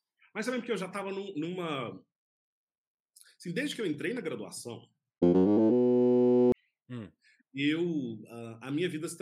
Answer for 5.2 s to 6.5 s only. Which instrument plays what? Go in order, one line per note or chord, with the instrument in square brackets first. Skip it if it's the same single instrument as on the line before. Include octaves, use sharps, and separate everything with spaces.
[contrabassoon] F2
F#2
G#2
A2
B2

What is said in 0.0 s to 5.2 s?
Mas também porque eu já estava num, numa. Assim, desde que eu entrei na graduação,